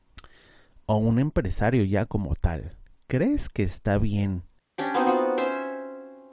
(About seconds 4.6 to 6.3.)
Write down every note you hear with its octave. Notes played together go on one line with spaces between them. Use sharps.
C#4 D4 G4
B3 C4 D#4 F#4
F4 F#4
C#4 C5 E5